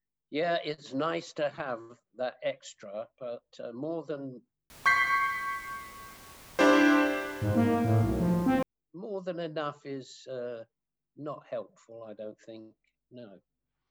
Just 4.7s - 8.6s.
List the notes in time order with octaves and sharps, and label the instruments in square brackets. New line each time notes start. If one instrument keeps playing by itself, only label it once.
[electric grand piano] C#6 G6 B6 C7
D4 E4 G4 C5
[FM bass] G#2
A#3
A2
B1
F3
C4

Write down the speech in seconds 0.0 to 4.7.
yeah, it's nice to have that extra, but uh, more than